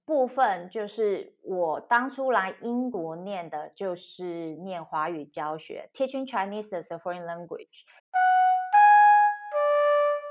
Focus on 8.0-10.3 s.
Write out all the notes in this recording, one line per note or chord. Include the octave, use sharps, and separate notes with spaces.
F#5
G#5
D5